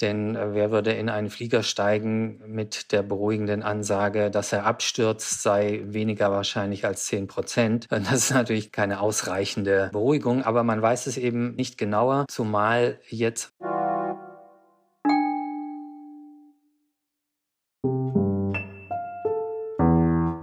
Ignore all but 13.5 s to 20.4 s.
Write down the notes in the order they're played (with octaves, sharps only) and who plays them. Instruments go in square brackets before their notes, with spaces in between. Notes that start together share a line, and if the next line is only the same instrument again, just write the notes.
[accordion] E3 G3 F4 F#4
[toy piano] D4 G5
[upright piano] C3
G2
E7
F5
A4
E2